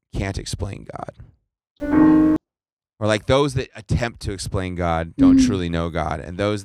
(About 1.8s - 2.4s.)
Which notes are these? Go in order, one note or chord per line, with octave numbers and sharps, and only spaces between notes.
D4
F2 D#3 D#4